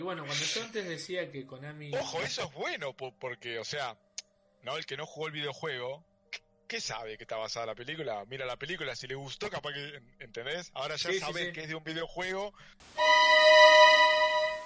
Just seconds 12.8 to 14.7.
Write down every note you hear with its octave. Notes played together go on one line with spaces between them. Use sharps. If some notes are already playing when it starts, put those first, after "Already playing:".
D#5 B5